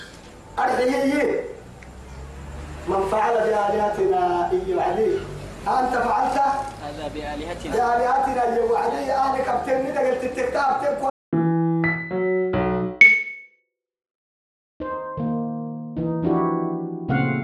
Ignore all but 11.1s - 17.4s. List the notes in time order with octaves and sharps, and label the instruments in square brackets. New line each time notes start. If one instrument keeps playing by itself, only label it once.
[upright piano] E3
B6
F#3
B1
[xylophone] C#7
[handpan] D#4 C5
D#3 A#3
E3 D#4
F3 D4 E4 F#4 G4
A#2 C#3 A3 C4 F5 F#5